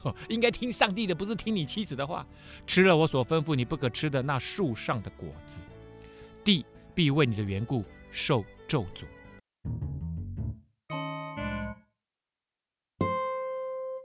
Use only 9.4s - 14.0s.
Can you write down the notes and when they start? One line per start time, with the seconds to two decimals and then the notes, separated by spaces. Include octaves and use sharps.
9.65 A1 D#2 A#2
9.81 F1 D#2 C#3
10.01 E2
10.17 F#1
10.37 F1 C#2 A2
10.90 D#3 C#4 D#5 A5 C6 C#7
11.37 C2 A2 F3 G3 G#3 D4
13.01 C5